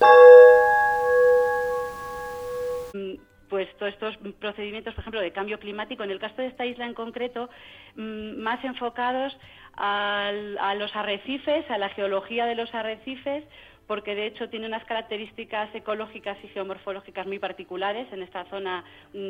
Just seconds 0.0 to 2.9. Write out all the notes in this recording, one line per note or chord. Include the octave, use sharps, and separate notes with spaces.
B4 G#5 C#6 G#6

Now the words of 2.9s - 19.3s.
Pues todos estos procedimientos, por ejemplo, de cambio climático, en el caso de esta isla en concreto, mm, más enfocados a los arrecifes, a la geología de los arrecifes, porque de hecho tiene unas características ecológicas y geomorfológicas muy particulares en esta zona mm,